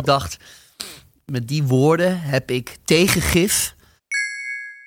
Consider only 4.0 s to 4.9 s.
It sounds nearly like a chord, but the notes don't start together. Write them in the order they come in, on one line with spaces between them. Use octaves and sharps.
C#7 G#6 C7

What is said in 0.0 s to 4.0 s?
ik dacht, met die woorden heb ik tegengif